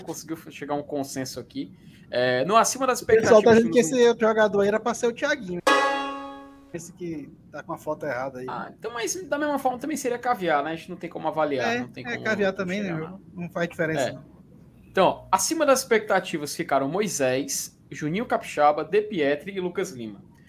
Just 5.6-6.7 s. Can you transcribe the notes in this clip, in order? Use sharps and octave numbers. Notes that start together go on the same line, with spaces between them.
C#4 G#4 C#5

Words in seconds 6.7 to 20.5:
esse que tá com a foto errada aí. Ah, então, mas da mesma forma também seria caviar, né? A gente não tem como avaliar. É, não tem é como caviar também, né? Não. não faz diferença. É. Então, acima das expectativas ficaram Moisés, Juninho Capixaba, De Pietri e Lucas Lima.